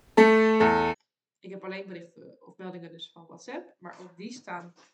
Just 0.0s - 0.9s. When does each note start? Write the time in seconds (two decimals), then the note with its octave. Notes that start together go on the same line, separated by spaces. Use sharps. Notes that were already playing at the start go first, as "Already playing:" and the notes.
0.17 A3 A4
0.60 E2 A4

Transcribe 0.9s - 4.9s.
Ik heb alleen berichten of meldingen dus van WhatsApp. Maar ook die staan